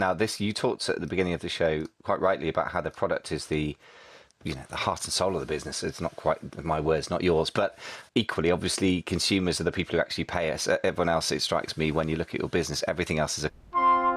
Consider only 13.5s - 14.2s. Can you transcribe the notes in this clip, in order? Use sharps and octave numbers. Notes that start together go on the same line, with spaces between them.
C4 F4 C6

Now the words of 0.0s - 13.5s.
Now, this you talked at the beginning of the show quite rightly about how the product is the you know the heart and soul of the business. It's not quite my words, not yours, but equally, obviously, consumers are the people who actually pay us. Everyone else, it strikes me, when you look at your business, everything else is a